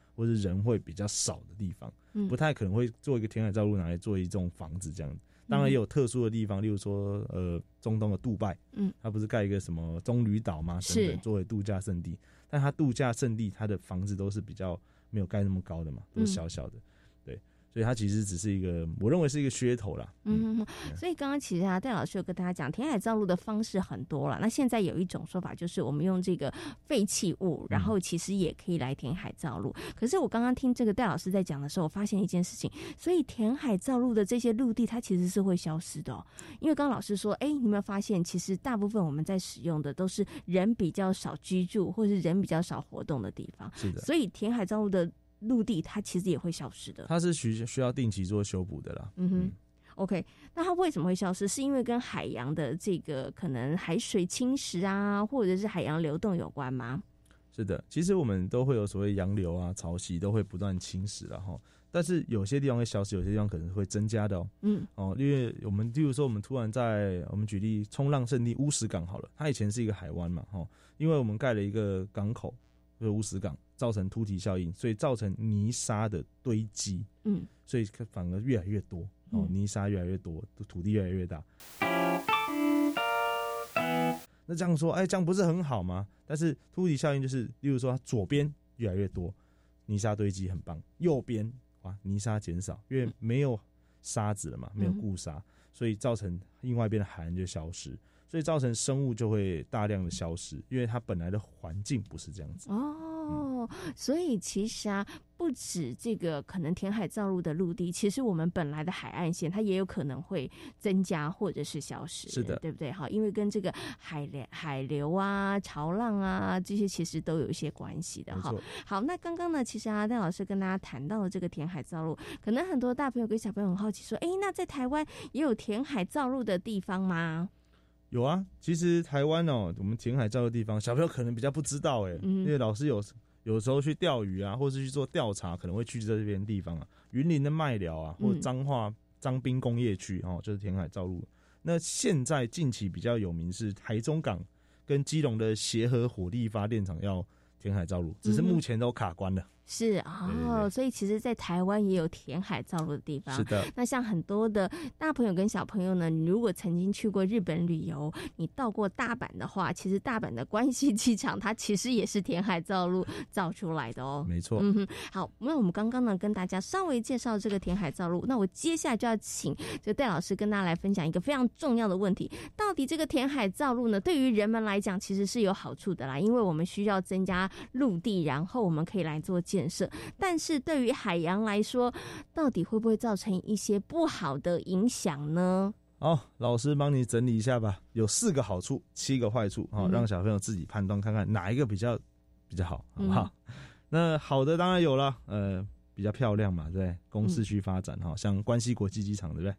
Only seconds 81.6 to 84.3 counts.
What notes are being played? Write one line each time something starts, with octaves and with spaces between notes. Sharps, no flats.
F3 C#4 E4 G4
A4 D6
D4 E4
A#4 D5 F5
E3 B3 E5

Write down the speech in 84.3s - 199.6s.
那这样说，哎，这样不是很好吗？但是突体效应就是，例如说，左边越来越多泥沙堆积，很棒；右边哇，泥沙减少，因为没有沙子了嘛，没有固沙，所以造成另外一边的海岸就消失，所以造成生物就会大量的消失，因为它本来的环境不是这样子哦。所以其实啊。不止这个可能填海造陆的陆地，其实我们本来的海岸线它也有可能会增加或者是消失，是的，对不对？哈，因为跟这个海流、海流啊、潮浪啊这些其实都有一些关系的哈。好，那刚刚呢，其实阿戴老师跟大家谈到了这个填海造陆，可能很多大朋友跟小朋友很好奇说，哎，那在台湾也有填海造陆的地方吗？有啊，其实台湾哦，我们填海造的地方，小朋友可能比较不知道哎，因为老师有。有时候去钓鱼啊，或是去做调查，可能会去在这边地方啊，云林的麦寮啊，或者彰化彰滨工业区哦，就是填海造陆。那现在近期比较有名是台中港跟基隆的协和火力发电厂要填海造陆，只是目前都卡关了。是哦，所以其实，在台湾也有填海造陆的地方。是的，那像很多的大朋友跟小朋友呢，你如果曾经去过日本旅游，你到过大阪的话，其实大阪的关西 机场，它其实也是填海造陆造出来的哦。没错。嗯哼。好，那我们刚刚呢，跟大家稍微介绍这个填海造陆，那我接下来就要请就戴老师跟大家来分享一个非常重要的问题：到底这个填海造陆呢，对于人们来讲，其实是有好处的啦，因为我们需要增加陆地，然后我们可以来做。建设，但是对于海洋来说，到底会不会造成一些不好的影响呢？好，老师帮你整理一下吧。有四个好处，七个坏处，好，让小朋友自己判断看看哪一个比较比较好，好不好？那好的当然有了，呃，比较漂亮嘛，对不对？公市区发展，哈，像关西国际机场，对不对？